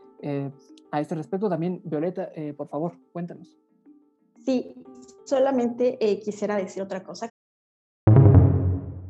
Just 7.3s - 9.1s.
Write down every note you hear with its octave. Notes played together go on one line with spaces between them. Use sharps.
A2
C#3
G#2
F#2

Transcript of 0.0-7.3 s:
Eh, a este respecto también, Violeta, por favor, cuéntanos. Sí, solamente eh, quisiera decir otra cosa.